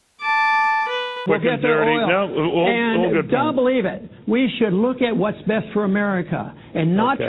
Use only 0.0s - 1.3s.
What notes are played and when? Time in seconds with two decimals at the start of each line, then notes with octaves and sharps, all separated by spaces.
0.21 A5 D6
0.88 B4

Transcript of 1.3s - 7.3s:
quick we'll get their dirty. oil. No, all- and all don't believe it. We should look at what's best for America and not Okay.